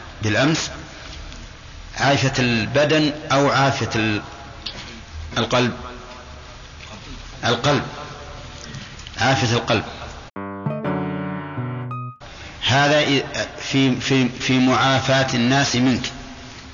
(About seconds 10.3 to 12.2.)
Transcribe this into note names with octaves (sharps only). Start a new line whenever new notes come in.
G2
D3 A3 D#5
F#2 D3 F#3 D5
B2
D#6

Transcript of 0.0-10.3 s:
بالأمس عافية البدن أو عافية القلب. القلب. عافية القلب.